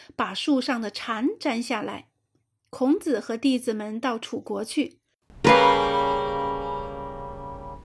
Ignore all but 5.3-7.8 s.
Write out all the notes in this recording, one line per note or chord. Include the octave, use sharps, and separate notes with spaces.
C#3 G3 A#3 A#4 B4 F5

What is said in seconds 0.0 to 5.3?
把树上的蝉粘下来。孔子和弟子们到楚国去，